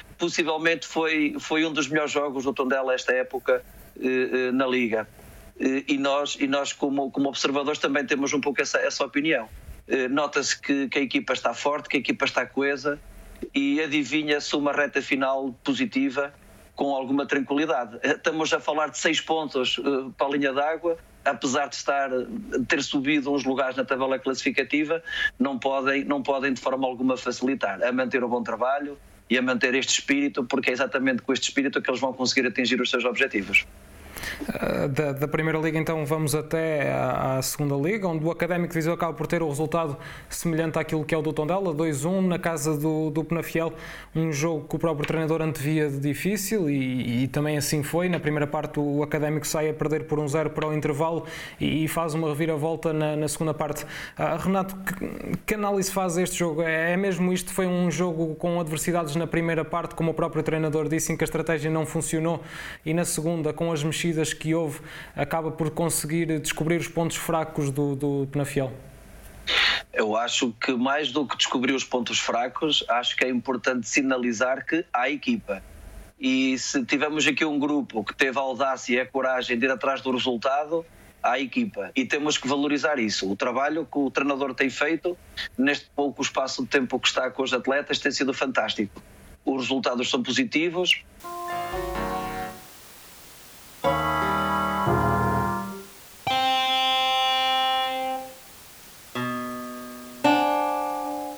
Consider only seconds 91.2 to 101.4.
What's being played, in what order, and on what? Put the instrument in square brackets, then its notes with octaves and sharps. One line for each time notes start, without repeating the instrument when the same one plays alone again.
[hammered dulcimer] F4
[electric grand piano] G#1 F5 A6
[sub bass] G#1 [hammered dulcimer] F#3 [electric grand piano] F4 F#4 [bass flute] F#5
[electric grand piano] F#2 D#3 [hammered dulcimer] A3
[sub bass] D1
[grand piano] D#2 [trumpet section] A3 C#4 D#6 [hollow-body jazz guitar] C#5 F5 [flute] B5
[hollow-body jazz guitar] G3
[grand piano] D#1 B1 G#4 [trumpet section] F4 G4 A#4
[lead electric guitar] C5 G5
[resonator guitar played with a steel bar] B2
[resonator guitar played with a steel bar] D4 [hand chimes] C5 F#5 G#5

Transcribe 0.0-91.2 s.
possivelmente foi, foi um dos melhores jogos do Tondela esta época eh, na Liga. E nós, e nós como, como observadores, também temos um pouco essa, essa opinião. Nota-se que, que a equipa está forte, que a equipa está coesa, e adivinha-se uma reta final positiva com alguma tranquilidade. Estamos a falar de seis pontos uh, para a linha d'água, apesar de estar ter subido uns lugares na tabela classificativa, não podem, não podem de forma alguma facilitar a manter o bom trabalho e a manter este espírito, porque é exatamente com este espírito que eles vão conseguir atingir os seus objetivos. Eh, da, da, Primeira Liga, então, vamos até à, à, Segunda Liga, onde o Académico de Viseu acaba por ter o resultado semelhante àquilo que é o do Tondela, 2-1 na casa do, do Penafiel, um jogo que o próprio treinador antevia de difícil e, e, também assim foi. Na primeira parte, o Académico sai a perder por um 0 para o intervalo e, e, faz uma reviravolta na, na segunda parte. Uh, Renato, que, que, análise faz este jogo? É, é mesmo isto? Foi um jogo com adversidades na primeira parte, como o próprio treinador disse, em que a estratégia não funcionou, e na segunda, com as mexidas que houve, acaba por conseguir descobrir os pontos fracos do, do Penafiel? Eu acho que mais do que descobrir os pontos fracos, acho que é importante sinalizar que há equipa. E se tivermos aqui um grupo que teve a audácia e a coragem de ir atrás do resultado, há equipa. E temos que valorizar isso. O trabalho que o treinador tem feito neste pouco espaço de tempo que está com os atletas tem sido fantástico. Os resultados são positivos,